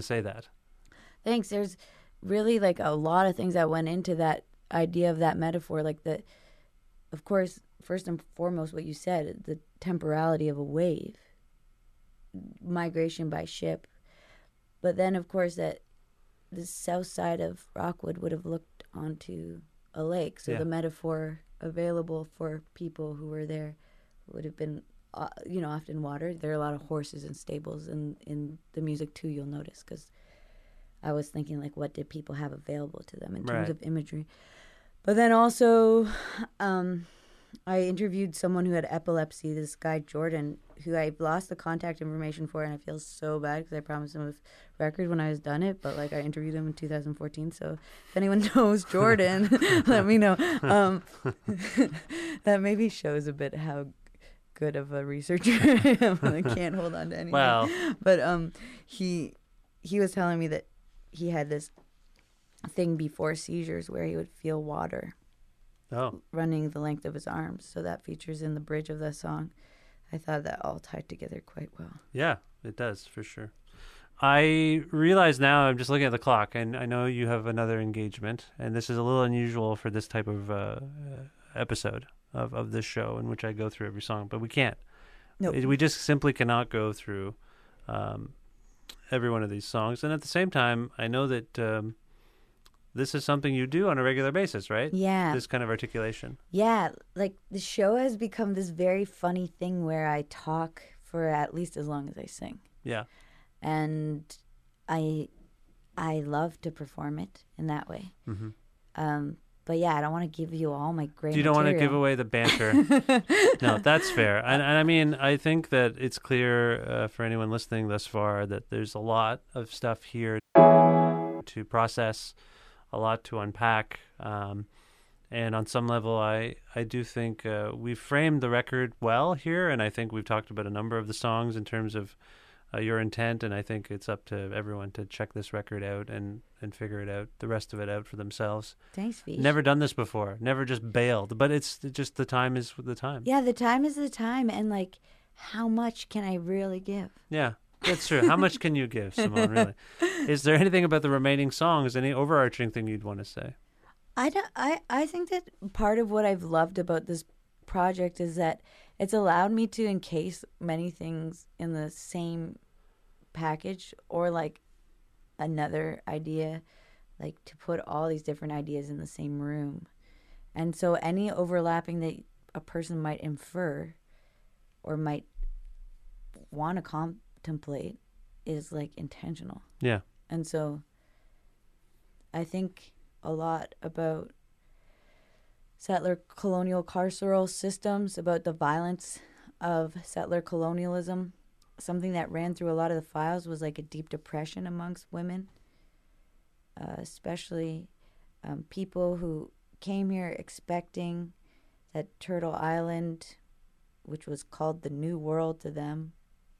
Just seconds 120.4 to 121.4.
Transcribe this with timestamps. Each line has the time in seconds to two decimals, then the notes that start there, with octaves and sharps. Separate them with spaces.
120.55 E3 B3 E4 G#4 C#5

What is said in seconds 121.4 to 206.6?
to process, a lot to unpack. Um, and on some level, I, I do think uh, we've framed the record well here. And I think we've talked about a number of the songs in terms of uh, your intent. And I think it's up to everyone to check this record out and, and figure it out, the rest of it out for themselves. Thanks, Vish. Never done this before. Never just bailed. But it's just the time is the time. Yeah, the time is the time, and like, how much can I really give? Yeah, that's true. How much can you give, Simone? Really? Is there anything about the remaining songs, any overarching thing you'd want to say? I, don't, I, I think that part of what I've loved about this project is that it's allowed me to encase many things in the same package or like another idea, like to put all these different ideas in the same room. And so any overlapping that a person might infer or might want to contemplate is like intentional. Yeah. And so I think a lot about settler colonial carceral systems, about the violence of settler colonialism. Something that ran through a lot of the files was like a deep depression amongst women, uh, especially um, people who came here expecting that Turtle Island, which was called the New World to them,